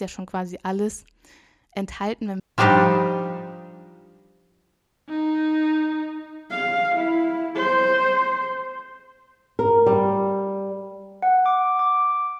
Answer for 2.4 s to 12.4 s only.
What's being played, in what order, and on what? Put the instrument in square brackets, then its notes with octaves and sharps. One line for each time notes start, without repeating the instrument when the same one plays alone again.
[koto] F3 G3 D4 D#4 G4
[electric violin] D#4
[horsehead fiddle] F5
E4
C5
[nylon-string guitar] A#4
G3
[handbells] F#5
D6
D6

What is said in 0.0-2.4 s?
ja schon quasi alles enthalten, wenn